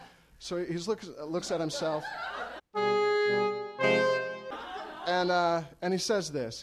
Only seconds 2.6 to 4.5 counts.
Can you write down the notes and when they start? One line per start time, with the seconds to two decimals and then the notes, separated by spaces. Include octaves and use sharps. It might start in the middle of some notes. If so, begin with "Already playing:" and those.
2.75 B2 G3 G#4
3.27 B2 G3
3.80 C3 F3 G#3 C5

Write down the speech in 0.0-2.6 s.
So he looks, looks at himself